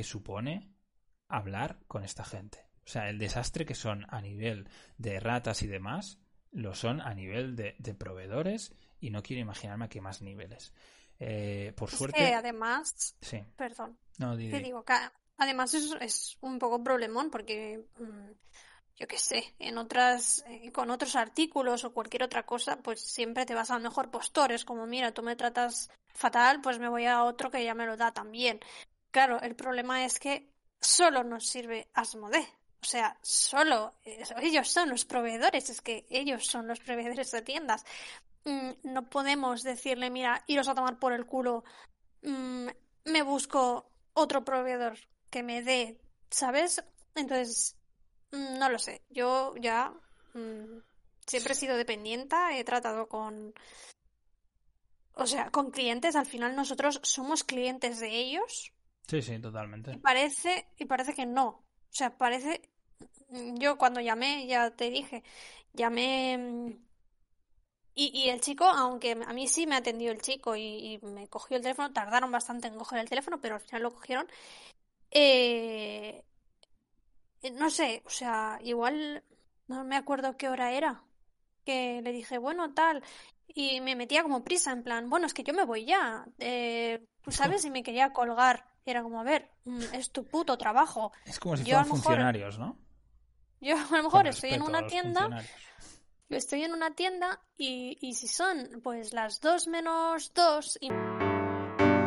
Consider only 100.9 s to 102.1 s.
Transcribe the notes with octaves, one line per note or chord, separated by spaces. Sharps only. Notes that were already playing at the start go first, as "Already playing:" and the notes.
Already playing: A2 F#3 A3 E4
G2
G2 B2 G3 D4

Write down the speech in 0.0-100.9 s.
supone hablar con esta gente. O sea, el desastre que son a nivel de ratas y demás, lo son a nivel de, de proveedores y no quiero imaginarme a qué más niveles. Eh, por Es suerte, que además, sí. perdón, No, di- te di. digo que además es, es un poco problemón porque, mm, yo qué sé, en otras, eh, con otros artículos o cualquier otra cosa, pues siempre te vas al mejor postor. Es como, mira, tú me tratas fatal, pues me voy a otro que ya me lo da también. Claro, el problema es que solo nos sirve Asmodee. O sea, solo ellos son los proveedores, es que ellos son los proveedores de tiendas. Mm, No podemos decirle, mira, iros a tomar por el culo, mm, me busco otro proveedor que me dé, ¿sabes? Entonces, mm, no lo sé. Yo ya siempre he sido dependiente, he tratado con, o sea, con clientes. Al final nosotros somos clientes de ellos Sí, sí, totalmente. y parece, y parece que no. O sea, parece, yo cuando llamé, ya te dije, llamé mm, y, y el chico, aunque a mí sí me atendió el chico y, y me cogió el teléfono, tardaron bastante en coger el teléfono, pero al final lo cogieron. Eh, no sé, o sea, igual no me acuerdo qué hora era, que le dije, bueno, tal, y me metía como prisa, en plan, bueno, es que yo me voy ya, eh, ¿sabes? Y me quería colgar. Era como, a ver, mm, es tu puto trabajo. Es como si Yo fueran mejor- funcionarios, ¿no? Yo a lo mejor estoy en una tienda, yo estoy en una tienda y, y si son pues las dos menos dos y